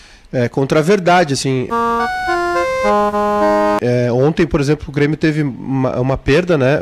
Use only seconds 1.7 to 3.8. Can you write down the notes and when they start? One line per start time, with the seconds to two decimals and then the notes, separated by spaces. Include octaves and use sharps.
1.71 A#3
1.99 F#5
2.28 F4
2.55 C5
2.84 G#3
3.13 G#3
3.41 D#4